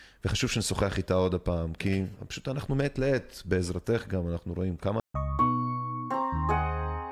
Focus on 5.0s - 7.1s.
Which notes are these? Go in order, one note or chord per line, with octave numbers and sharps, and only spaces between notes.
C#2 D#5 C#6
B2 B3 D#4 C#6
C4 A#5
D#2 D#3
G#4 D#5 F#5